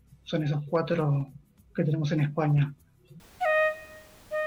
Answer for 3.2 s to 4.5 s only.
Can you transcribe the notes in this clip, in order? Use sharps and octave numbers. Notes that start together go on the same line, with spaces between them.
F#5
D#5
D#5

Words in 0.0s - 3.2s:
Son esos cuatro que tenemos en España.